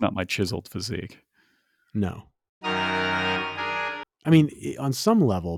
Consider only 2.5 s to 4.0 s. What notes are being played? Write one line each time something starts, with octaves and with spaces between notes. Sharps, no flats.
F#2 D#3 F#4 A#4 D#6 F6
D4 G#4 A#4 G#5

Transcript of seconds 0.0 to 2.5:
not my chiseled physique. No,